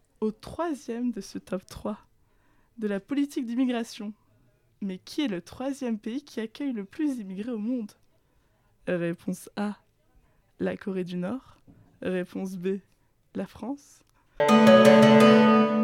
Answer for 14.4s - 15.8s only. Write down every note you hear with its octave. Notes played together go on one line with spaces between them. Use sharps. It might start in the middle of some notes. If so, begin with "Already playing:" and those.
Already playing: D3
A3 B3
F#3
D3
D3
B3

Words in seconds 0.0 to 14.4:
au troisième de ce top 3 de la politique d'immigration. Mais qui est le troisième pays qui accueille le plus d'immigrés au monde? Réponse A, la Corée du Nord. Réponse B, la France.